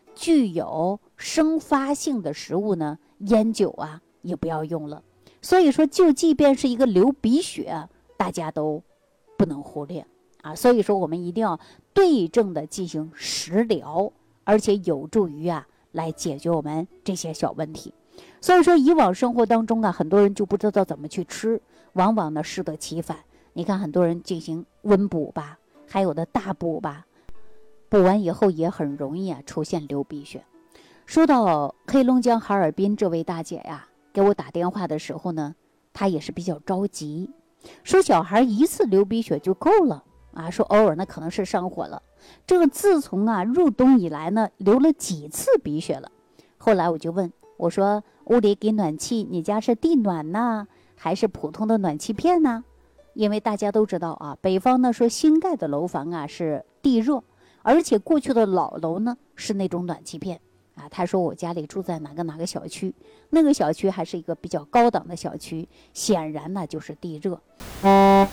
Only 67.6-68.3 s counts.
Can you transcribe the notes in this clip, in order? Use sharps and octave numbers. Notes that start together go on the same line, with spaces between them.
G3